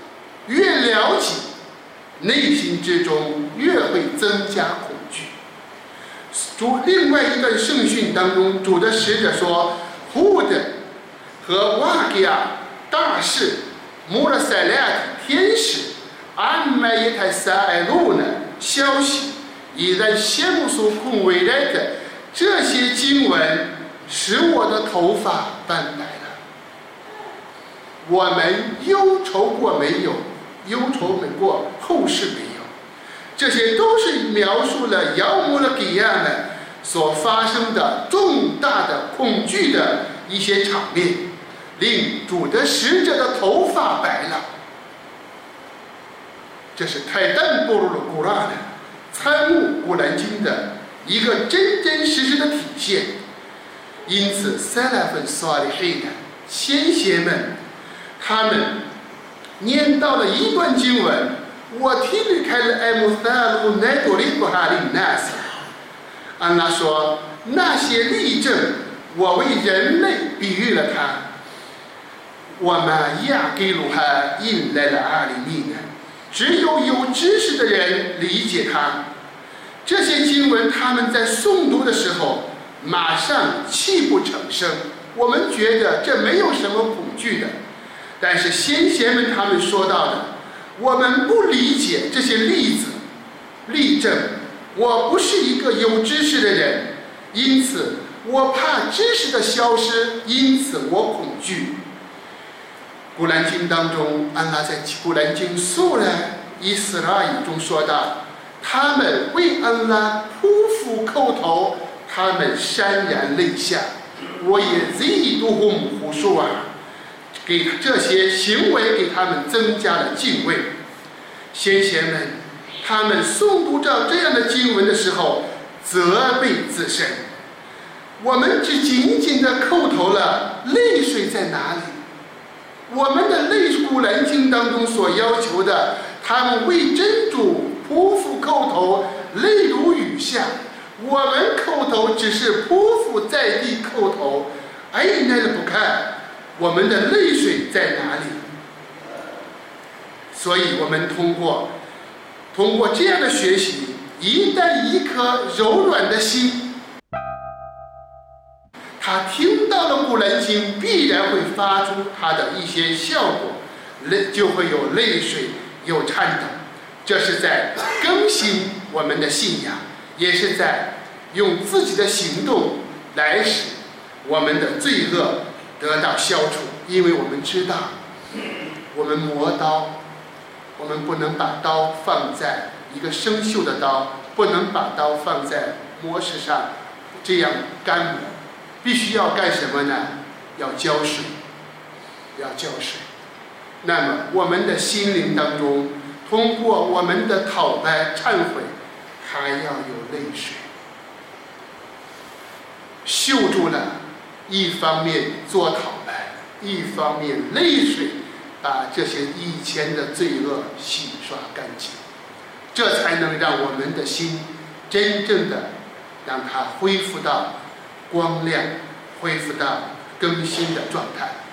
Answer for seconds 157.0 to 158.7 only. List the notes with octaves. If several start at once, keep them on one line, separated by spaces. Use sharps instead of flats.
C2 E5 F5 G5 D#6